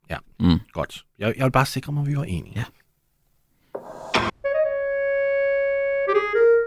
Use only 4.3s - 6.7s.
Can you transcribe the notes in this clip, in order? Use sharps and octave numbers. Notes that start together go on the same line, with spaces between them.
C#5
D#5
C#5
G4
G#4
A#4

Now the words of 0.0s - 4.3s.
Ja, Mm. godt. Jeg, jeg vil bare sikre mig, at vi var enige. Ja.